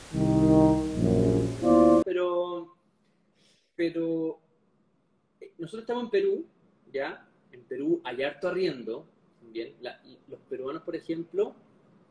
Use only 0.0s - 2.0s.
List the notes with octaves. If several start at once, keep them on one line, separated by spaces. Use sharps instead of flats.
C2 D#3
A#1 F#2
D#2 B3 E4 F4 C5 D5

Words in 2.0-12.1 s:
pero, pero eh, nosotros estamos en Perú, ¿ya? En Perú hay harto arriendo, también. los peruanos, por ejemplo,